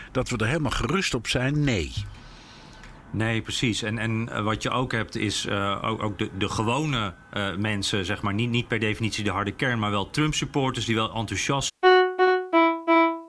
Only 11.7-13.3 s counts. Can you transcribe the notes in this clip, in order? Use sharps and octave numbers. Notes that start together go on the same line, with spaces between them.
F#4
F#4
E4
E4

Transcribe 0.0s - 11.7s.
dat we er helemaal gerust op zijn, nee. Nee, precies. En, en wat je ook hebt is uh, ook, ook, de, de gewone uh, mensen, zeg maar, niet, niet per definitie de harde kern, maar wel Trump-supporters die wel enthousiast